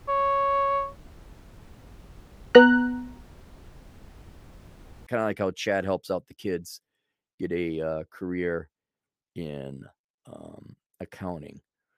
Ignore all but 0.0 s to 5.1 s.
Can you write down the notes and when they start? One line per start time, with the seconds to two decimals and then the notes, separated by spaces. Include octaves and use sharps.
0.08 C#5
2.55 B3 A#5 F#6